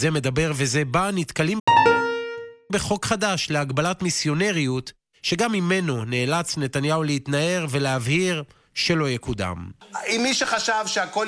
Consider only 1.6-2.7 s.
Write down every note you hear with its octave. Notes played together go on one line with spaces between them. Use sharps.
A#5
A5
A#4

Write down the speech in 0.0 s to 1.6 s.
זה מדבר וזה בא, נתקלים